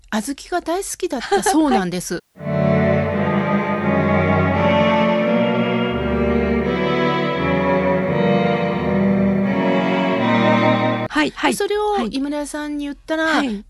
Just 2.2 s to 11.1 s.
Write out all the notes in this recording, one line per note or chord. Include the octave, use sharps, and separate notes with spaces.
F#2 D3 F#3 A3
G2 D3 F3 G#3
F#2 D#3 G#3 C#4
C#3 F3 A3 D4
B2 F#3 A#3
D2 D3 G3 A#3
D3 F#3 B3 E4
E2 C#3 F#3
G2 D3 F3 A#3
E2 B2 G3
C#3 F#3 A#3 C#4 E4
A#2 G3 C4 D#4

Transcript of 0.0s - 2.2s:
小豆が大好きだったそうなんです。